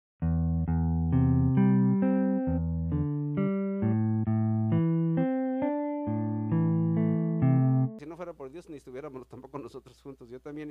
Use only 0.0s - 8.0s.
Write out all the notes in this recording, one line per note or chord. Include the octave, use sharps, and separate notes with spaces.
E2
E2
C3
G3
C4
E2
D3
G3
A2
A2
E3
C4
D4
A2
E3
A3
C3